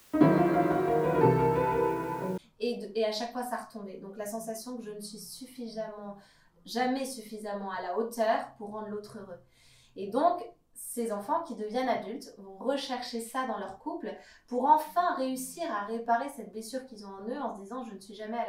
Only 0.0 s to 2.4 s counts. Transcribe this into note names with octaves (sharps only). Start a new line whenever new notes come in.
D#4
A1 G#2 D#3 F#3 E4
F4
F4
F#4
A#4
B4
A#4
C2 C3 E3 A4
A#4
B4
A#4
F#3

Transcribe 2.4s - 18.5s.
et, et à chaque fois ça retombait. Donc, la sensation que je ne suis suffisamment, jamais suffisamment à la hauteur pour rendre l'autre heureux. Et donc, ces enfants qui deviennent adultes vont rechercher ça dans leur couple pour enfin réussir à réparer cette blessure qu'ils ont en eux en se disant je ne suis jamais à